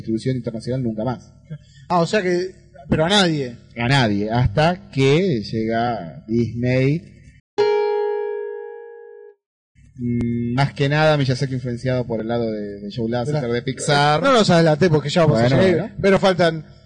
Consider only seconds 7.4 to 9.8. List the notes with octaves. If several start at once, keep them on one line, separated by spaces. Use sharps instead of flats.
G#4 A#4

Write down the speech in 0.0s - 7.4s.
de distribución internacional nunca más. Ah, o sea que. Pero a nadie. A nadie, hasta que llega Disney,